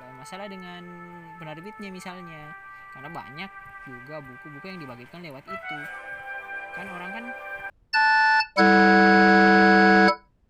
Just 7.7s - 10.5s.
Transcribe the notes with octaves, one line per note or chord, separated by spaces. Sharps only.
A5 F#6 A6
G3 E4 A4 F#5 F#6 G#6